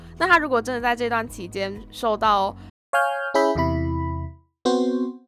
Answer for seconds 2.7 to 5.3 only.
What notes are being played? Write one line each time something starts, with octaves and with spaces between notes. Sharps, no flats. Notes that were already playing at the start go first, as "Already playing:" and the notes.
C#5 F5 G#5 F6 G6
C#4 E4 G#4 E5 B5 G6
E2 C3 E4 B5
B3 C4 F#4 C5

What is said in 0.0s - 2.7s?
那他如果真的在这段期间受到